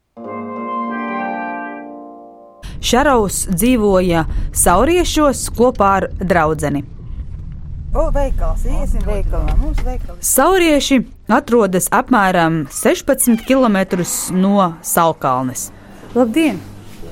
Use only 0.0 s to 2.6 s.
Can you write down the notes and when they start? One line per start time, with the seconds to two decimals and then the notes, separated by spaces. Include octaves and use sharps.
0.17 A#2
0.24 G#2 C5
0.45 C5
0.56 A#2
0.67 C6
0.87 D3 G4
1.07 G3 G5
1.19 F3
1.29 G4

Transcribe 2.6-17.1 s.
Šaraus dzīvoja Sauriešos kopā ar draudzeni. O, veikals, iesim veikalā. Mums veikals. Saurieši atrodas apmēram 16 km no Saukalnes. Labdien!